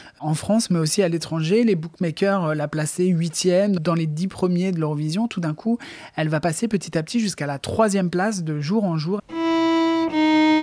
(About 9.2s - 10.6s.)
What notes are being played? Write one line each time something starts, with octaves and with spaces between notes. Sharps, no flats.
E4
D#4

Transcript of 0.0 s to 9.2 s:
en France, mais aussi à l'étranger. Les bookmakers euh, l'a placée huitième dans les dix premiers de l'Eurovision. Tout d'un coup, elle va passer petit à petit jusqu'à la troisième place de jour en jour.